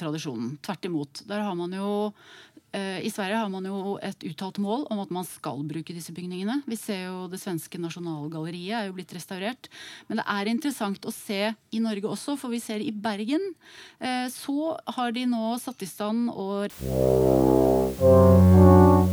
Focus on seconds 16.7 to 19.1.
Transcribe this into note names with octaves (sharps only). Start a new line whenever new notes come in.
C2
F#2 C3 C5
C#4 D4 F#4